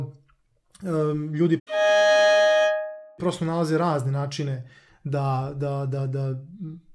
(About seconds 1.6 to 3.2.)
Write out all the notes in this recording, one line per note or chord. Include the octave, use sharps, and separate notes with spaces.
D#5 G#5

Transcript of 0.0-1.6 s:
um, ljudi